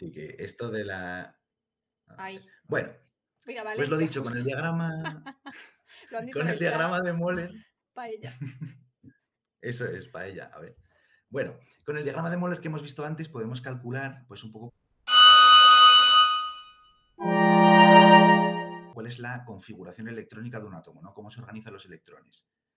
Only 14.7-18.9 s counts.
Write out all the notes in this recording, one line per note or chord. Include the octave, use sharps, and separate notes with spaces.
D#6 F#6
F3 G#3 F4 D5 G5 A#5